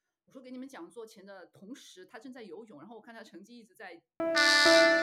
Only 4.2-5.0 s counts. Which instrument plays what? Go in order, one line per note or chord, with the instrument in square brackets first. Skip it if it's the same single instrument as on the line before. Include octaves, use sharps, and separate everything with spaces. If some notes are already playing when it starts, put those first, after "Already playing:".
Already playing: [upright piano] E4
[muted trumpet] D4
[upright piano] E4